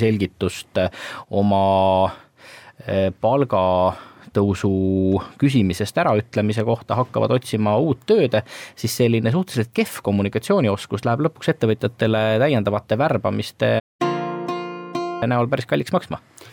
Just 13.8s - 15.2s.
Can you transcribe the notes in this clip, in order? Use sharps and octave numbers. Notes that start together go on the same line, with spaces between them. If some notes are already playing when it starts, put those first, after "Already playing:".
D3 F3 A#3 F4
F4
F4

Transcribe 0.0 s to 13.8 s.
selgitust oma palgatõusu küsimisest äraütlemise kohta hakkavad otsima uut tööd, siis selline suhteliselt kehv kommunikatsioonioskus läheb lõpuks ettevõtjatele täiendavate värbamiste